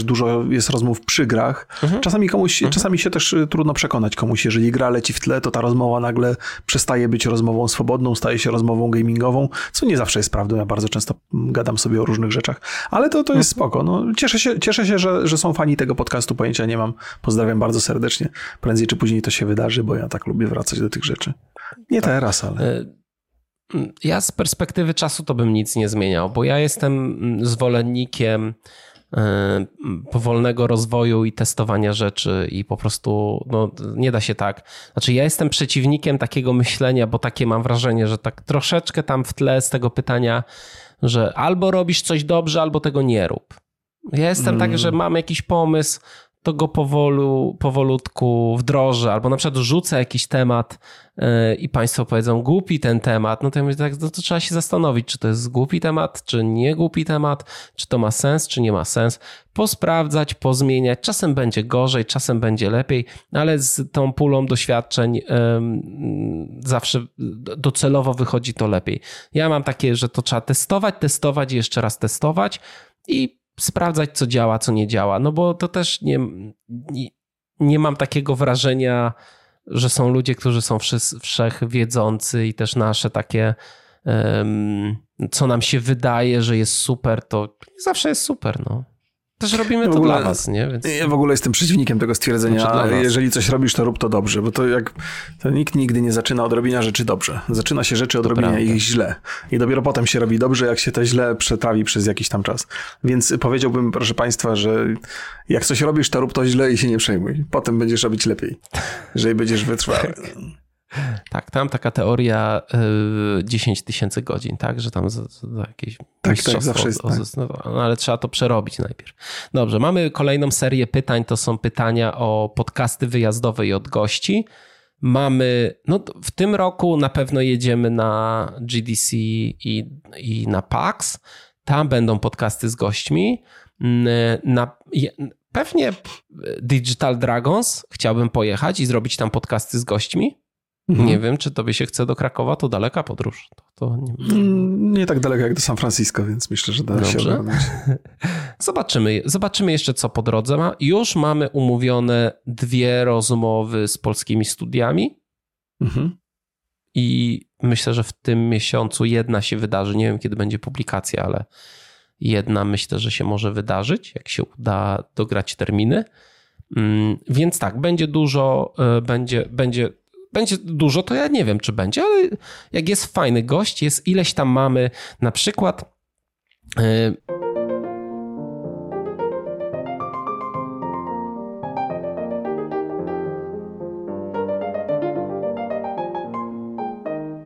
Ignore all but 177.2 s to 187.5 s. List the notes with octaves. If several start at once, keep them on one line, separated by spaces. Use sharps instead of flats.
F3 C5
A#4
A#2 D5
C5
A#2 F4
A#3
D3
F2
G#3 G4
G#4
F3 A#4
C5
F3 D5
D5
C3 D#5
F5
C3 D6
C6
G#3 D6
C6
C3 C6
F2 A#5
C6
A#3 A#5
G3
C3 G#5
G5
F2 D#5
D5
A#3 D#5
D5
D#3 G4
G#4
D#3 G4
G4
F2
G4
F2
G#3
F3
G2
G2 A#4
D5
G#3 F5
D#5
D3 D5
F4
G2 F4
G4
A#3 D5
F5
G3 D#5
G5
F3 G#5
G#5
A#2
C6
A#2
G#3 G5
D#3 D#5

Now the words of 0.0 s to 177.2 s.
dużo jest rozmów przy grach. Mhm. Czasami komuś, mhm. czasami się też e, trudno przekonać komuś, jeżeli gra leci w tle, to ta rozmowa nagle przestaje być rozmową swobodną, staje się rozmową gamingową, co nie zawsze jest prawdą. Ja bardzo często gadam sobie o różnych rzeczach, ale to, to jest mhm. spoko. No, cieszę się, cieszę się że, że są fani tego podcastu. Pojęcia nie mam. Pozdrawiam bardzo serdecznie. Prędzej czy później to się wydarzy, bo ja tak lubię wracać do tych rzeczy. Nie tak. teraz, ale... Ja z perspektywy czasu to bym nic nie zmieniał, bo ja jestem zwolennikiem e, powolnego rozwoju i testowania rzeczy i po prostu no, nie da się tak. Znaczy ja jestem przeciwnikiem takiego myślenia, bo takie mam wrażenie, że tak troszeczkę tam w tle z tego pytania, że albo robisz coś dobrze, albo tego nie rób. Ja jestem mm. tak, że mam jakiś pomysł, to go powolu, powolutku wdrożę, albo na przykład rzucę jakiś temat yy, i Państwo powiedzą, głupi ten temat, no to ja mówię, tak, no to trzeba się zastanowić, czy to jest głupi temat, czy nie głupi temat, czy to ma sens, czy nie ma sens, posprawdzać, pozmieniać, czasem będzie gorzej, czasem będzie lepiej, ale z tą pulą doświadczeń yy, zawsze docelowo wychodzi to lepiej. Ja mam takie, że to trzeba testować, testować i jeszcze raz testować i sprawdzać, co działa, co nie działa. No bo to też nie, nie, nie mam takiego wrażenia, że są ludzie, którzy są wszechwiedzący i też nasze takie, um, co nam się wydaje, że jest super, to zawsze jest super, no. Też robimy to ogóle, dla was, nie? Więc... Ja w ogóle jestem przeciwnikiem tego stwierdzenia. Znaczy jeżeli coś robisz, to rób to dobrze, bo to jak to nikt nigdy nie zaczyna od robienia rzeczy dobrze. Zaczyna się rzeczy od to robienia prawda. ich źle. I dopiero potem się robi dobrze, jak się to źle przetrawi przez jakiś tam czas. Więc powiedziałbym, proszę państwa, że jak coś robisz, to rób to źle i się nie przejmuj. Potem będziesz robić lepiej. Jeżeli będziesz wytrwały. Tak. Tam taka teoria y, 10 tysięcy godzin, tak? Że tam za, jakieś tak, tak, zawsze jest, tak. No, no, ale trzeba to przerobić najpierw. Dobrze, mamy kolejną serię pytań. To są pytania o podcasty wyjazdowe i od gości. Mamy, no w tym roku na pewno jedziemy na GDC i, i na PAX. Tam będą podcasty z gośćmi. Na, pewnie Digital Dragons chciałbym pojechać i zrobić tam podcasty z gośćmi. Mhm. Nie wiem, czy tobie się chce do Krakowa, to daleka podróż. To, to nie... Mm, nie... tak daleko jak do San Francisco, więc myślę, że da Dobrze. się ogarnąć. Zobaczymy, zobaczymy jeszcze, co po drodze ma. Już mamy umówione dwie rozmowy z polskimi studiami. Mhm. I myślę, że w tym miesiącu jedna się wydarzy. Nie wiem, kiedy będzie publikacja, ale jedna myślę, że się może wydarzyć, jak się uda dograć terminy. Mm, więc tak, będzie dużo, e, będzie, będzie będzie dużo, to ja nie wiem, czy będzie, ale jak jest fajny gość, jest ileś tam mamy, na przykład y,